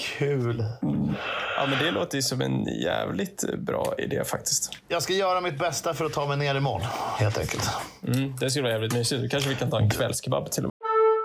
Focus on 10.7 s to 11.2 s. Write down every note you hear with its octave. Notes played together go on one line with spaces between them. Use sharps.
A4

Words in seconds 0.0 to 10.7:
kul. Ja, men det låter ju som en jävligt bra idé faktiskt. Jag ska göra mitt bästa för att ta mig ner imorgon, helt enkelt. Mm, det skulle vara jävligt mysigt. Kanske vi kan ta en kvällskebab till och